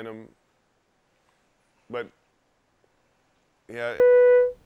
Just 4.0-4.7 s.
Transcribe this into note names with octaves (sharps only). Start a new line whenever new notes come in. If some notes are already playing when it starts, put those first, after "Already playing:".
Already playing: B4